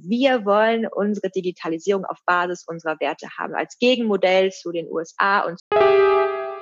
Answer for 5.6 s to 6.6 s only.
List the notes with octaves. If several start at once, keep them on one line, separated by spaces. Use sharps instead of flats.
G4 G#4 E5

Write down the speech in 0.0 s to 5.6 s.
Wir wollen unsere Digitalisierung auf Basis unserer Werte haben, als Gegenmodell zu den USA und